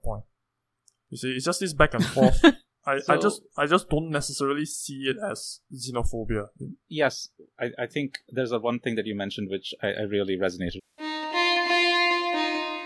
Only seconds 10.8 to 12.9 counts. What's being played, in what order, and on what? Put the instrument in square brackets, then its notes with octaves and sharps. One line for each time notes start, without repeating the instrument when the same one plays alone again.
[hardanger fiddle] D#4
F4
F4
D#4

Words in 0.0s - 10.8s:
point. You see, it's just this back and forth. I, I just I just don't necessarily see it as xenophobia. Yes, I, I think there's a one thing that you mentioned which I, I really resonated